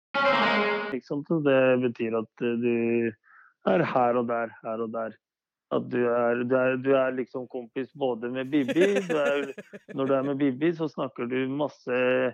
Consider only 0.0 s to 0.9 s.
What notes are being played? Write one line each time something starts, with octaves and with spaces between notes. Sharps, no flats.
C#4
C4
A#3
G#3